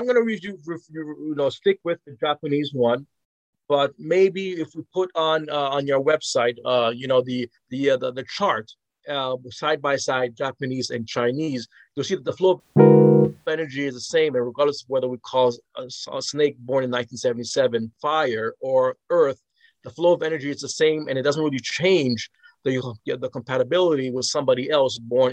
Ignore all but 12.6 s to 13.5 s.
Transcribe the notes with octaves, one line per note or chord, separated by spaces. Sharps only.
D3 G#3 E4 F#4 A#4 B4